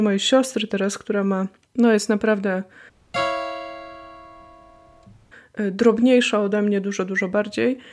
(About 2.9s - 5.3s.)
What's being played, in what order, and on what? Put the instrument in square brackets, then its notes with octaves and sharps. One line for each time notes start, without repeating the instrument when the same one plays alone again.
[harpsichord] E4 C#5 F5